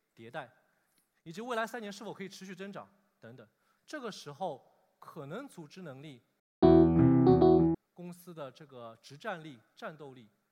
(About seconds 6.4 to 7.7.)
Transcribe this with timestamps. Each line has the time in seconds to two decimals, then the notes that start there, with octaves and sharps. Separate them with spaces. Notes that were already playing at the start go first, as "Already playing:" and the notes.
6.63 E2 E4 F#4
6.95 C3 E3
7.27 E2 F#4
7.41 E4 F#4
7.59 E3